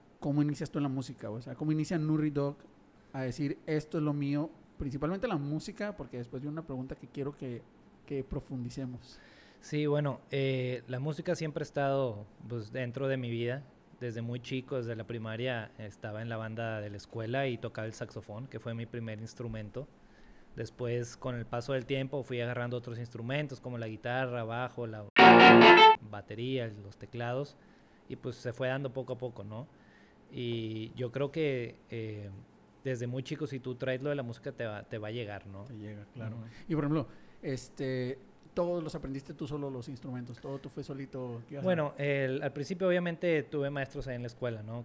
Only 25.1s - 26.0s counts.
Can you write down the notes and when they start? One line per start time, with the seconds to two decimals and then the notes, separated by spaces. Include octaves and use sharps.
25.19 A#2 F3 F#4 A#4
25.40 F#4 A#4
25.61 F4 A4
25.77 A4